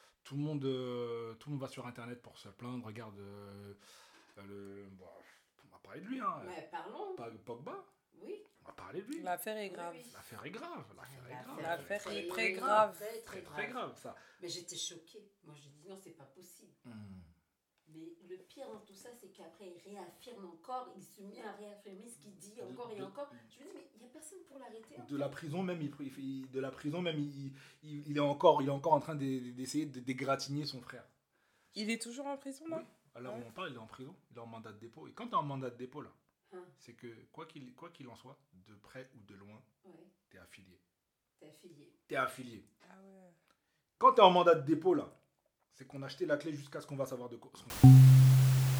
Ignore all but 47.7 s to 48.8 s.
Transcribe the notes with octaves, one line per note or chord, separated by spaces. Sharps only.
C3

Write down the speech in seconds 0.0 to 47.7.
Tout le monde, euh, tout le monde va sur Internet pour se plaindre. Regarde, euh, le, bon, on va parler de lui, hein. Ouais, parlons. Pas Pogba, Oui. on va parler de lui. L'affaire est grave. Oui, oui. L'affaire est grave. L'affaire est grave. L'affaire est Très, grave. Très, Très, très très grave. grave, ça. Mais j'étais choquée. Moi, je dis non, c'est pas possible. Hmm. Mais le pire dans tout ça, c'est qu'après, il réaffirme encore, il se met à réaffirmer ce qu'il dit encore et de- encore. Je me dis, mais il n'y a personne pour l'arrêter. De la prison même, il, de la prison même, il, il- il est encore, il est encore en train d'e- d'essayer de dégratigner son frère. Il est toujours en prison Oui. Alors Ouais. on parle, il est en prison, il est en mandat de dépôt. Et quand tu es en mandat de dépôt là, Hein. c'est que quoi qu'il quoi qu'il en soit, de près ou de loin, Ouais, tu es affilié. t'es affilié. Tu es affilié. Ah ouais. Quand tu es en mandat de dépôt là, c'est qu'on a acheté la clé jusqu'à ce qu'on va savoir de quoi- ce qu'on